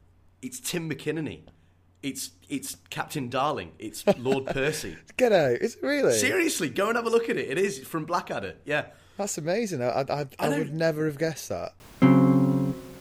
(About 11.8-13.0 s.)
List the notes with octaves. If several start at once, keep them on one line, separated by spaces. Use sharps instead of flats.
C#3 F#3 C4